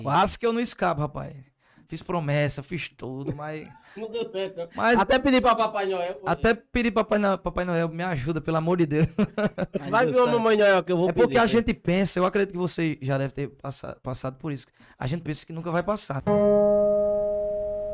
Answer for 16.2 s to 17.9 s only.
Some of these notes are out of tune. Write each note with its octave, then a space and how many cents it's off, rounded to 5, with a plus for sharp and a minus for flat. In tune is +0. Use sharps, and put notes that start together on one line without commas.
G#3 -10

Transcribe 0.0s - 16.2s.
Quase que eu não escapo, rapaz. Fiz promessa, fiz tudo, mas. Não deu certo. não. Mas Até pedi pra Papai Noel. até pedir Papai Noel, Papai Noel, me ajuda, pelo amor de Deus. Vai vir uma Mamãe Noel que eu vou É porque pedir, a né? gente pensa, eu acredito que você já deve ter passado, passado por isso. A gente pensa que nunca vai passar,